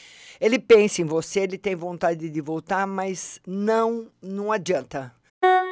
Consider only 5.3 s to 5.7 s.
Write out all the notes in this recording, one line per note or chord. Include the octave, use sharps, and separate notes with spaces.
F#4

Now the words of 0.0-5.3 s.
Ele pensa em você, ele tem vontade de voltar, mas não, não adianta.